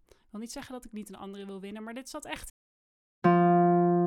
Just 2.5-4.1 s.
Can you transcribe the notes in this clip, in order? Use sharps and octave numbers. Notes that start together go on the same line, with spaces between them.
F3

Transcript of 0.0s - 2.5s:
Ik wil niet zeggen dat ik niet een andere wil winnen, maar dit zat echt